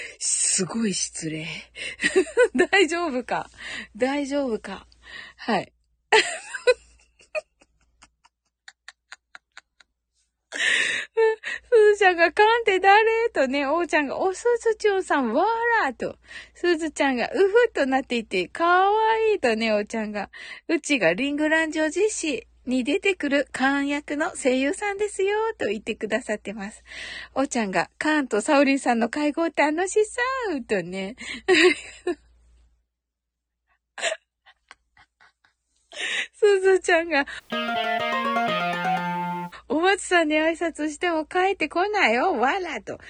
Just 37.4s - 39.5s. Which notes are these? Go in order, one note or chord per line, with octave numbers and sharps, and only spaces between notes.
A#3 D#5
F5
A3
F5
A#3 D#5
C5
C#5
F5
F3 D#5
F5
A5
F#5
A5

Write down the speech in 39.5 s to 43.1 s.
お松さんに挨拶しても帰ってこないよ、わらと。